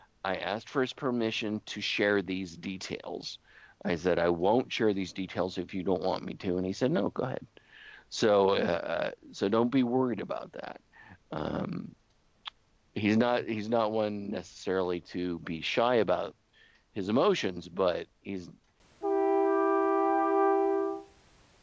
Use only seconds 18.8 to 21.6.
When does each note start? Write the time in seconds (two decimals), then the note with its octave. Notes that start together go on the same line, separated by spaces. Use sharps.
19.03 E4 G4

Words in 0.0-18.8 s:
I asked for his permission to share these details. I said, I won't share these details if you don't want me to. And he said, no, go ahead. So, uh, so don't be worried about that. Um, he's not, he's not one necessarily to be shy about his emotions, but he's,